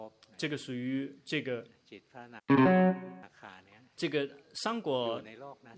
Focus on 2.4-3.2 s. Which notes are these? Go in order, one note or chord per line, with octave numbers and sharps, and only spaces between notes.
C#3
C3
F#3